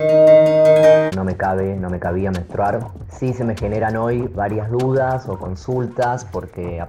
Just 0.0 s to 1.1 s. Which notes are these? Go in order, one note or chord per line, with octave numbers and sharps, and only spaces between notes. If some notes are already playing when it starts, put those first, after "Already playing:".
Already playing: D#3
D#4
D#3
D#4
D#3
G#5
D#3 D#5 G5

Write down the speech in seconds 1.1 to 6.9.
no me cabe, no me cabía menstruar. Sí se me generan hoy varias dudas o consultas porque a